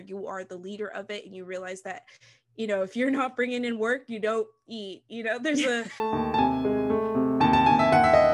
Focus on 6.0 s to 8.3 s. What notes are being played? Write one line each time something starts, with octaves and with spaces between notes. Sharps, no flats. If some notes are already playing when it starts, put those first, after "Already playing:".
Already playing: A3 A5
D#2
A5
C3 G#5
G#3
A3
C3
D#2 A5
A5
D#2 G#5
E5
D#2 F#5
E5
D#5